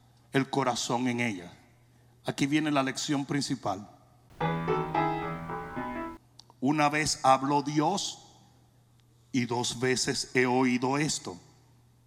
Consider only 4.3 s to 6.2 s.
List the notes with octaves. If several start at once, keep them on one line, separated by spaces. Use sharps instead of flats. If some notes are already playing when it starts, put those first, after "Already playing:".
E2 G#4 B4
D#3 F#4 A4
D#3 E4 G#4
E2
B1
B2
E4